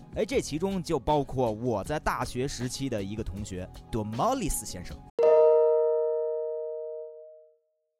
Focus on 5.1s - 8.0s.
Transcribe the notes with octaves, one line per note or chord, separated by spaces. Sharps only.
A#4 D#5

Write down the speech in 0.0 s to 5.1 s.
哎，这其中就包括我在大学时期的一个同学，多莫里斯先生。